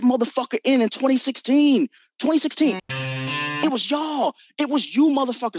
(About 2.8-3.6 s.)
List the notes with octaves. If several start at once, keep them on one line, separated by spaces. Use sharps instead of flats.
C3
D3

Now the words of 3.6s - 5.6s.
it was y'all. It was you, motherfucker.